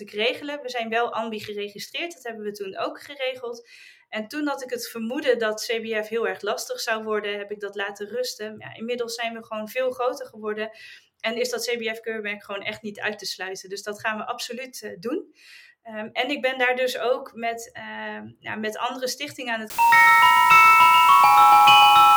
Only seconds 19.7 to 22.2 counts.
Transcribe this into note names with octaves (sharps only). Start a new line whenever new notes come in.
A#5
E6 A#6 C#7
E6
B5
B5
E6 C#7 E7
E6
B5
B5
C#6
G#5
E6
G#5
C#6 D#7 F#7
G#5
E6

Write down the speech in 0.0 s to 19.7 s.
ik regelen. We zijn wel ambi geregistreerd, dat hebben we toen ook geregeld. En toen had ik het vermoeden dat CBF heel erg lastig zou worden, heb ik dat laten rusten. Ja, inmiddels zijn we gewoon veel groter geworden. En is dat CBF-keurmerk gewoon echt niet uit te sluiten. Dus dat gaan we absoluut uh, doen. Um, en ik ben daar dus ook met, uh, ja, met andere stichtingen aan het